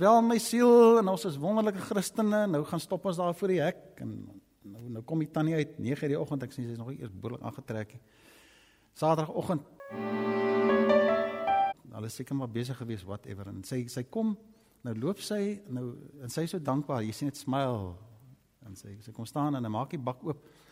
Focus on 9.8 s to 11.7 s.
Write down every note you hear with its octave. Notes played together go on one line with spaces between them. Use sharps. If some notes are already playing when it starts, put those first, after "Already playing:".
Already playing: C#5
A#2 A3 D4 G4
C#5
D5
E5
G5